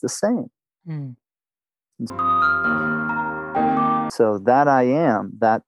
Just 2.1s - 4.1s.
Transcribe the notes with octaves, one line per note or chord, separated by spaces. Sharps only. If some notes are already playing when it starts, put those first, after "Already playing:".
Already playing: G2 F3 C4 C6
D#6
F6
D#2 D#3 A#3 F6
A#5
F2 D#3 A#3 D#4 G5
D6